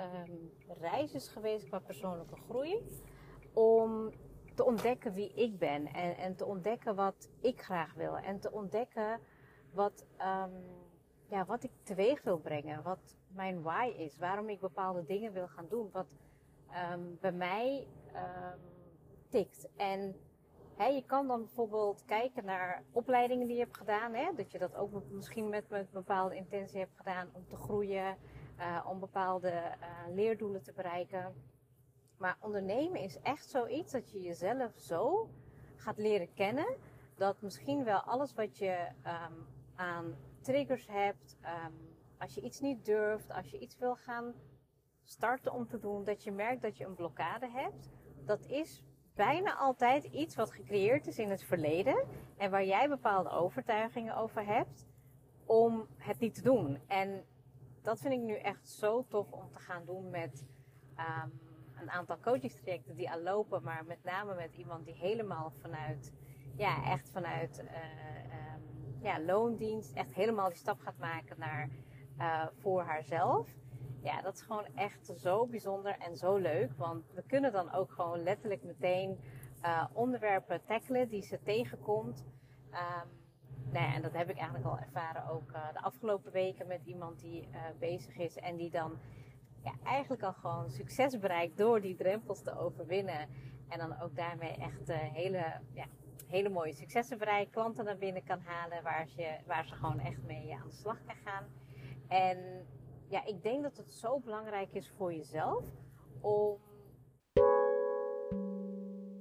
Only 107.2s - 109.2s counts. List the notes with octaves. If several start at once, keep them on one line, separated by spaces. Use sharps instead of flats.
G#4 B4 C#5
G3